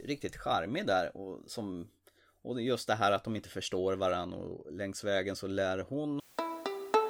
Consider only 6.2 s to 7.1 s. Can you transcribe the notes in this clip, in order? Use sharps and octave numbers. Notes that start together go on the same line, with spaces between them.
E4
G4
A4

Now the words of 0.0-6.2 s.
riktigt charmig där. Och, som, och just det här att de inte förstår varandra och längs vägen så lär hon